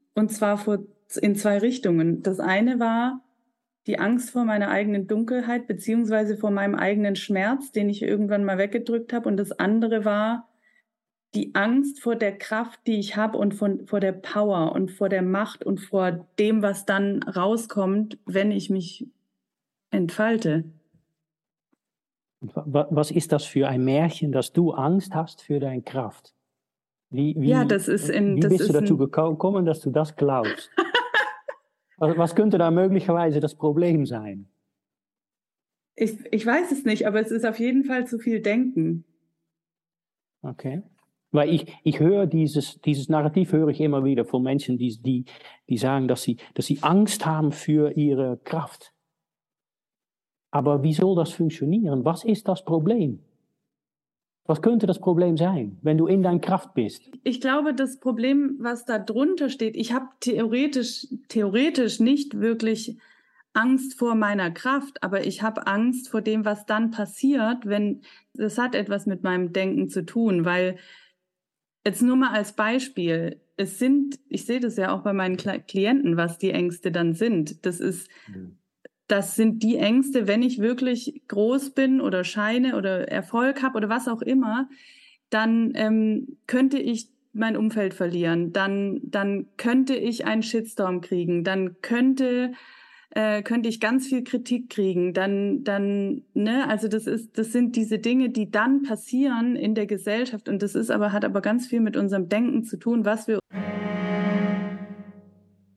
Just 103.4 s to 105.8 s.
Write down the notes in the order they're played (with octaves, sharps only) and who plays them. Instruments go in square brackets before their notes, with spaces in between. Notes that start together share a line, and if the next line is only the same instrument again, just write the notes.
[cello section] G2 F3 F#3 G#3